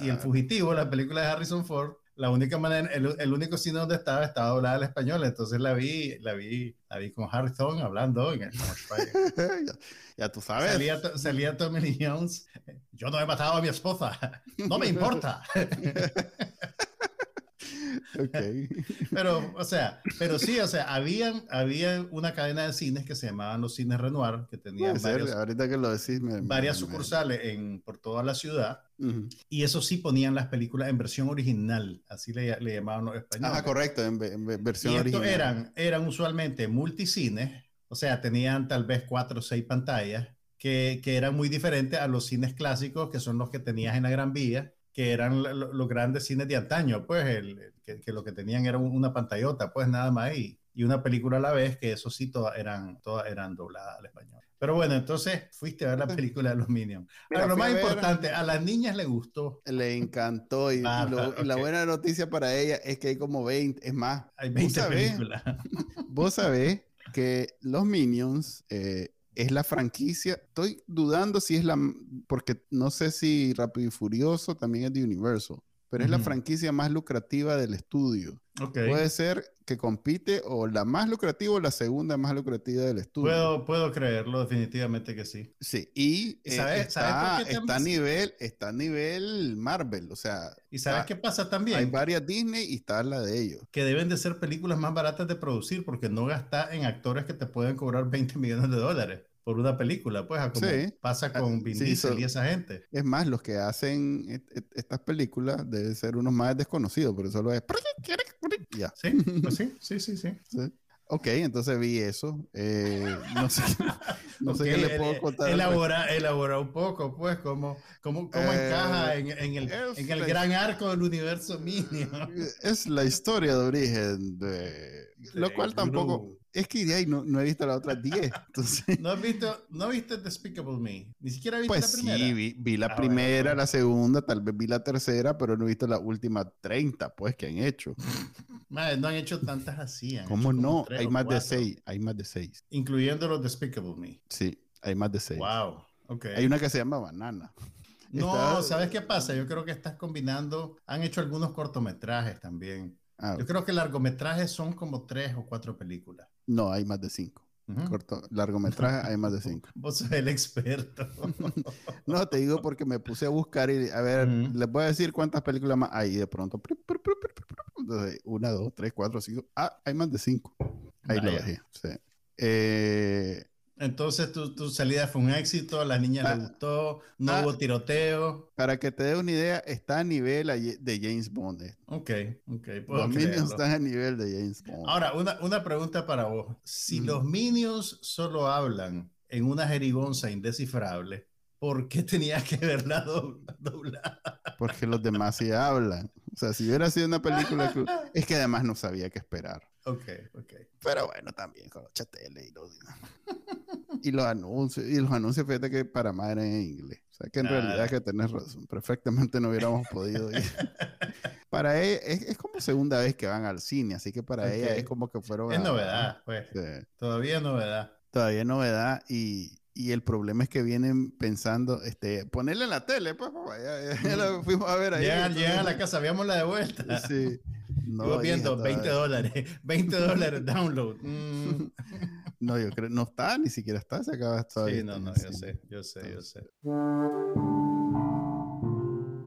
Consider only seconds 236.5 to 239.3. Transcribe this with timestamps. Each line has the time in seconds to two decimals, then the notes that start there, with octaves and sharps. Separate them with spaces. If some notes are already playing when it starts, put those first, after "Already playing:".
236.63 D3
237.13 G4
237.35 A2 D3 G#3 D4
237.90 A1 C#3
238.62 A#2 D3 A3 F4
238.78 C3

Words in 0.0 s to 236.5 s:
Y el fugitivo, la película de Harrison Ford, la única manera, el, único cine donde estaba estaba doblada al español, entonces la vi, la vi, la vi con Harrison hablando en el ya, ya, tú sabes. Salía, salía Tommy Jones, yo no he matado a mi esposa, no me importa. Okay. Pero, o sea, pero sí, o sea, habían, había una cadena de cines que se llamaban los cines Renoir, que tenían ahorita que lo decís, varias sucursales En, por toda la ciudad. Y eso sí ponían las películas en versión original, así le, le llamaban los españoles. Ah, correcto, en, versión y original. Eran, eran usualmente multicines, o sea, tenían tal vez cuatro o seis pantallas, que, que eran muy diferentes a los cines clásicos, que son los que tenías en la Gran Vía que eran los grandes cines de antaño, pues, el, que, lo que tenían era una pantallota, pues, nada más, y, y una película a la vez, que eso sí, todas eran, todas eran dobladas al español. Pero bueno, entonces fuiste a ver la película de los Minions. Pero lo más importante, a las niñas le gustó. Le encantó. Y, Ah, lo- ok. y la buena noticia para ella es que hay como 20, es más, Hay vos 20 sabés- películas. Vos sabés que los Minions eh, es la franquicia. Estoy dudando si es la. Porque no sé si Rápido y Furioso también es de Universal. Pero es la franquicia más lucrativa del estudio. Puede ser que compite o la más lucrativa o la segunda más lucrativa del estudio. Puedo, puedo creerlo, definitivamente que sí. Sí, y ¿Y eh, sabes- está, sabes está a nivel, está a nivel Marvel. O sea, ¿Y sabes ah, qué pasa hay también? varias Disney y está la de ellos. Que deben de ser películas más baratas de producir porque no gastas en actores que te pueden cobrar 20 millones de dólares por una película, pues, a como Sí. pasa con Ah, Vin sí, Diesel so- y esa gente. Es más, los que hacen et- et- estas películas deben ser unos más desconocidos, pero solo es. Ya. Sí, pues sí, sí, sí, sí. sí. Ok, entonces vi eso. Eh, no sé, no sé qué le puedo contar. Elabora, elabora un poco, pues, cómo, cómo, cómo Eh, encaja en, en el, en el la- gran arco del universo Minion. Es la historia de origen de. Lo cual tampoco. Es que de ahí no, no he visto las otras 10. Entonces. ¿No has visto, no viste Despicable Me? Ni siquiera viste Pues la primera. sí, vi, vi la Ah, primera, bueno. la segunda, tal vez vi la tercera, pero no he visto las últimas 30, pues, que han hecho. Madre, no han hecho tantas así. han ¿Cómo no? Hay más de cuatro, 6, hay más de 6. Incluyendo los Despicable Me. Sí, hay más de 6. Wow. Ok. Hay una que se llama Banana. No, Está- ¿sabes qué pasa? Yo creo que estás combinando. Han hecho algunos cortometrajes también. Ah, Yo creo que largometrajes son como tres o cuatro películas. no, hay más de 5. Ujú. Corto, largometraje hay más de 5. Vos sos el experto. No, te digo porque me puse a buscar y a ver, Ujú. les voy a decir cuántas películas más hay y de pronto. entonces, una, dos, tres, cuatro, cinco. Ah, hay más de 5. Ahí lo dejé. Sí. Eh, Entonces tu, tu salida fue un éxito, a la niña Ah. le gustó, no Ah. hubo tiroteo. para que te dé una idea, está a nivel de James Bond. Ok, ok, puedo Los Minions creerlo. están a nivel de James Bond. Ahora, una, una pregunta para vos. Si Mm. los Minions solo hablan en una jerigonza indescifrable, ¿por qué tenías que verla do- doblada? Porque los demás sí hablan. O sea, si hubiera sido una película que... Es que además no sabía qué esperar. Ok, ok. Pero bueno, también con los chateles y los... Y los anuncios. Y los anuncios, fíjate que para eran en inglés. O sea, que en Ah. realidad que tenés razón. Perfectamente no hubiéramos podido ir. Para ella, es, es como segunda vez que van al cine. Así que para Ok. ella es como que fueron... Es a- novedad, pues. Sí. Todavía es novedad. Todavía es novedad y, y el problema es que vienen pensando, este, ponerle en la tele, pues, ya, ya- la fuimos a ver ahí. Llegan, entonces- llegan a la casa, veámosla de vuelta. Sí. No, Estuvo viendo hija, 20 todavía- dólares, 20 dólares download. Mm. No, yo creo, no está, ni siquiera está, se acaba todavía. Sí, no, no, yo sé, yo sé, yo sé.